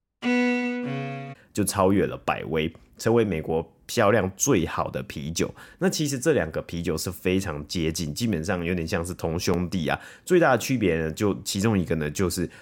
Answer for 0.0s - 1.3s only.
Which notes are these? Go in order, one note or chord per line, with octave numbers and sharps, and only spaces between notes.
B3
C#3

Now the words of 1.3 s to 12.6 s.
就超越了百威，成为美国销量最好的啤酒。那其实这两个啤酒是非常接近，基本上有点像是同兄弟啊。最大的区别呢，就其中一个呢，就是